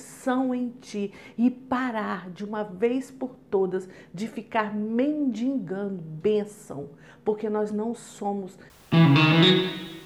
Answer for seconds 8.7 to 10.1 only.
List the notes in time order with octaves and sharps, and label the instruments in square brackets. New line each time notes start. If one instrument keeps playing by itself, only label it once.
[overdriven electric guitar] E3
C#3
D#3
E3
F#3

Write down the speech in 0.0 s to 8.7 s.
são em ti e parar de uma vez por todas de ficar mendigando bênção, porque nós não somos